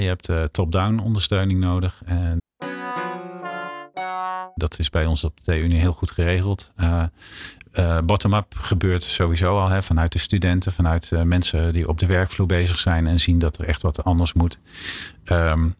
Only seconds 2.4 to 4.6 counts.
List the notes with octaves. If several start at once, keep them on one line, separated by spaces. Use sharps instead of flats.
F#3 B3 C#4
F3 F#3
D3 F4
F#3 F#5